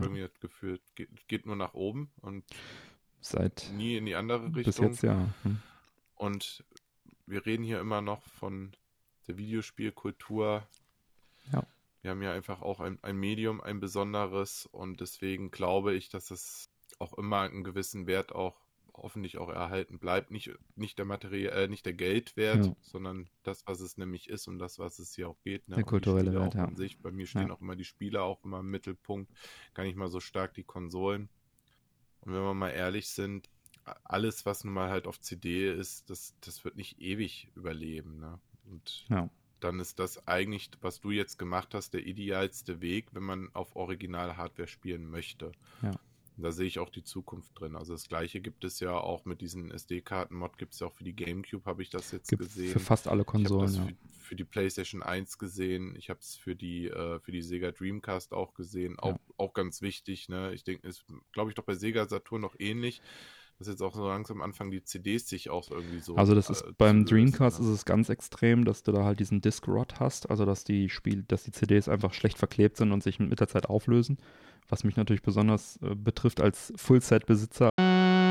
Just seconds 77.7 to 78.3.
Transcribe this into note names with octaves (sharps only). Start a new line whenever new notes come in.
F#3